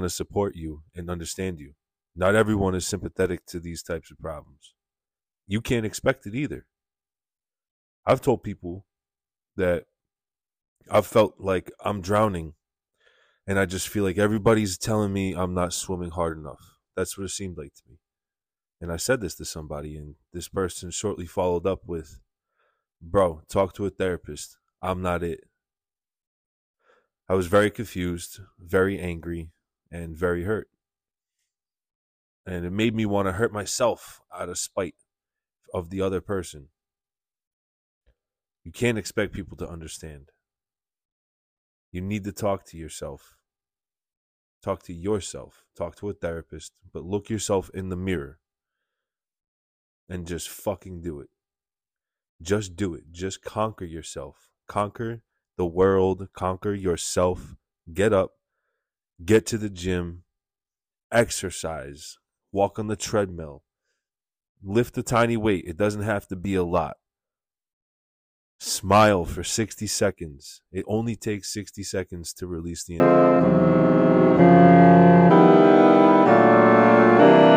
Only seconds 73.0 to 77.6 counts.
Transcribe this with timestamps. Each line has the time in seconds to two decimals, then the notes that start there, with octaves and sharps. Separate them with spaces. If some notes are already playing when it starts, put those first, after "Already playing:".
Already playing: D3 F3 G#3 C4
73.39 E2 C3 D#3 F#3
74.34 F#2 C#3 F3
75.29 D#3 G3 B3 E4 G4
76.25 A#2 F#3 A3 D4 F4
77.19 C3 E3 G3 A#3 D4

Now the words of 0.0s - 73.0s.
to support you and understand you. Not everyone is sympathetic to these types of problems. You can't expect it either. I've told people that I've felt like I'm drowning and I just feel like everybody's telling me I'm not swimming hard enough. That's what it seemed like to me. And I said this to somebody, and this person shortly followed up with, Bro, talk to a therapist. I'm not it. I was very confused, very angry, and very hurt. And it made me want to hurt myself out of spite of the other person. You can't expect people to understand. You need to talk to yourself. Talk to yourself. Talk to a therapist, but look yourself in the mirror and just fucking do it. Just do it. Just conquer yourself. Conquer the world. Conquer yourself. Get up. Get to the gym. Exercise. Walk on the treadmill. Lift a tiny weight. It doesn't have to be a lot. Smile for 60 seconds. It only takes 60 seconds to release the